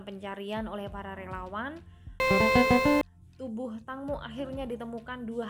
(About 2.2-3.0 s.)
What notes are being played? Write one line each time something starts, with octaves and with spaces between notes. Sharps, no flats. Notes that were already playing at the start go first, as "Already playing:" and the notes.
Already playing: C5
G3
A3
B3
B3
D4